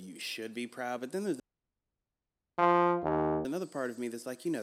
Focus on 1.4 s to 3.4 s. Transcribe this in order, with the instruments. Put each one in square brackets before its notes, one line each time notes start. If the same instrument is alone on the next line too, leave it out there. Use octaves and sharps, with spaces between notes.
[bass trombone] F3
D#2